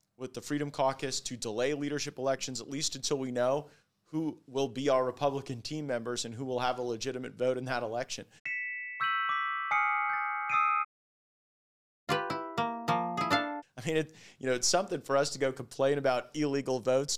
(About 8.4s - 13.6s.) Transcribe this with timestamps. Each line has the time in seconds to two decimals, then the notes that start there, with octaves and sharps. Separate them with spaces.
8.45 B6 C#7 E7
9.00 C#6 E6 G6 B6 D#7 F#7
9.29 D6 B6
9.71 G#5 D#6 F6 C7 C#7
10.09 G6 A6
10.50 D#6 E6 A6 C7 D7 D#7
12.09 F4 G4 B4
12.30 E4
12.58 A#3
12.88 F3 A#3
13.17 E4 G#4
13.31 D4 A4 F5